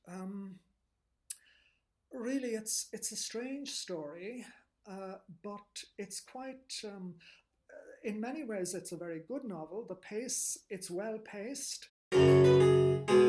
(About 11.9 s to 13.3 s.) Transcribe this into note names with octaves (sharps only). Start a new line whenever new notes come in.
F#2 C#3 F#3 A#4
C#5
B4
G#4
B2 G#3 G#4